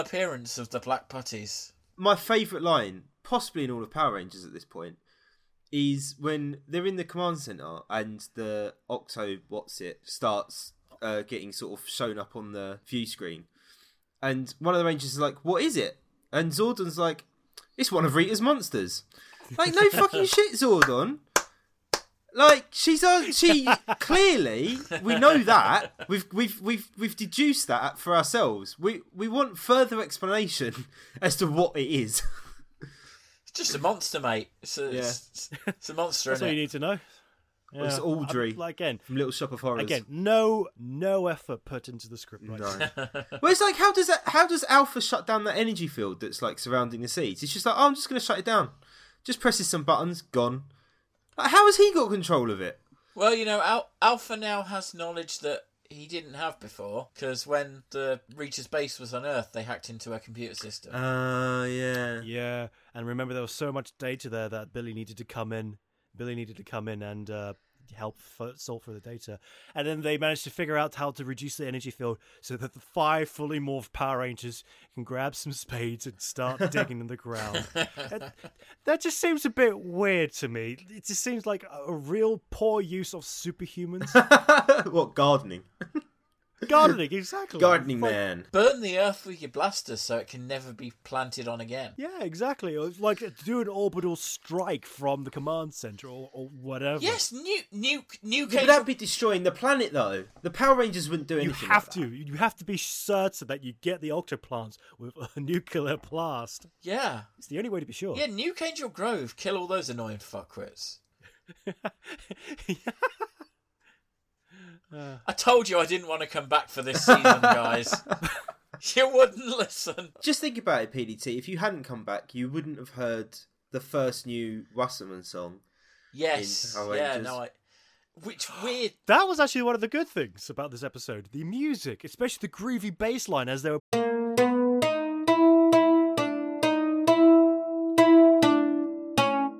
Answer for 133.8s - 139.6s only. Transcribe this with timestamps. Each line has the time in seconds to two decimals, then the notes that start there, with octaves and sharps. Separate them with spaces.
133.93 A#3
134.37 B3
134.82 D#4
135.28 E4
135.73 E4
136.18 D4
136.63 D#4
137.07 E4
137.98 E4
138.42 D4
139.18 C#4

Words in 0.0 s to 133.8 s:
appearance of the Black Putties. my favourite line, possibly in all of Power Rangers at this point, is when they're in the command center and the Octo what's it starts uh, getting sort of shown up on the view screen, and one of the Rangers is like, "What is it?" And Zordon's like, "It's one of Rita's monsters." Like, no fucking shit, Zordon. Like she's uh, she clearly we know that we've we've we've we've deduced that for ourselves. We we want further explanation as to what it is. It's just a monster, mate. It's a, it's, it's a monster, That's all isn't you need to know. It's Audrey. I'm- like, again, From Little Shop of Horrors. again, no, no effort put into the script. Right no. well, it's like how does that? How does Alpha shut down that energy field that's like surrounding the seeds? It's just like oh, I'm just going to shut it down. Just presses some buttons, gone. Like, how has he got control of it? Well, you know, Al- Alpha now has knowledge that he didn't have before, because when the Reacher's base was on Earth, they hacked into a computer system. Uh, yeah. Yeah, and remember there was so much data there that Billy needed to come in. Billy needed to come in and uh, help f- sort through the data, and then they managed to figure out how to reduce the energy field so that the five fully morphed Power Rangers can grab some spades and start digging in the ground. that, that just seems a bit weird to me. It just seems like a real poor use of superhumans. what gardening? Gardening, exactly. Gardening Like- man. Burn the Earth with your blasters so it can never be planted on again. Yeah, exactly. Or like do an orbital strike from the command center or, or whatever. Yes, nuke, nuke, nuke. But that'd be destroying the planet, though. The Power Rangers wouldn't do You anything. have like to. You have to be certain that you get the octoplants with a nuclear blast. yeah, It's the only way to be sure. yeah. Nuke Angel Grove. Kill all those annoying fuckwits. I told you I didn't want to come back for this season, guys. you wouldn't listen. Just think about it, PDT. If you hadn't come back, you wouldn't have heard the first new Wasserman song. Yes, In yeah. No, I. Which weird. That was actually one of the good things about this episode. The music, especially the groovy bass line as they were